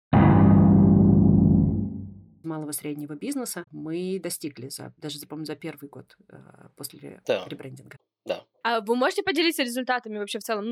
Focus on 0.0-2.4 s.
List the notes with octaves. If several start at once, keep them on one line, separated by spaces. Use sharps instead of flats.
A1 D2 G2 G#3